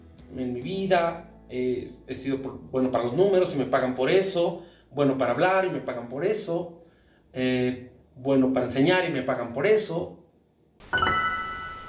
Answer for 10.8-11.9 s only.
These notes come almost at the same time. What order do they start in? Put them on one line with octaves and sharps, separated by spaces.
F#6 F#7 E6 B6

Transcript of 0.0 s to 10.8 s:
en mi vida he sido bueno para los números y me pagan por eso. Bueno para hablar y me pagan por eso. Eh, bueno para enseñar y me pagan por eso